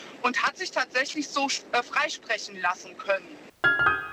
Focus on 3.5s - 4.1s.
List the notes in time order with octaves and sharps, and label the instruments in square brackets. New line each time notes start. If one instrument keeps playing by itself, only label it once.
[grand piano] F6 G#6
F6
D#6 G6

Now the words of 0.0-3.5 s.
und hat sich tatsächlich so äh, freisprechen lassen können.